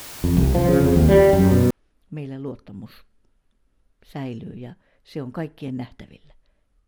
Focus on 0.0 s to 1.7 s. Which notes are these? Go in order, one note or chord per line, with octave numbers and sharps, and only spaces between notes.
F2
C2
F3
C#3
F2
D#2
G3
F#2
B2